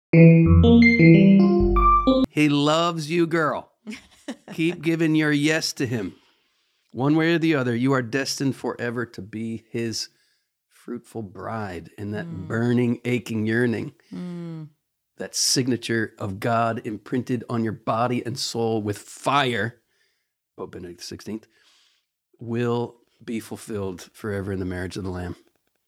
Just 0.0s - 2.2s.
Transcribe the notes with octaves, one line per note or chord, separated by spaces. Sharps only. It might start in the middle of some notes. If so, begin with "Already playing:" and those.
E3
F2
A#3
C7
E3
G3
F4
G1
D6
C4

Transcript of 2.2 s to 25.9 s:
He loves you, girl. Keep giving your yes to him. One way or the other, you are destined forever to be his fruitful bride in that mm. burning, aching yearning. Mm. That signature of God imprinted on your body and soul with fire, Pope Benedict XVI, will be fulfilled forever in the marriage of the Lamb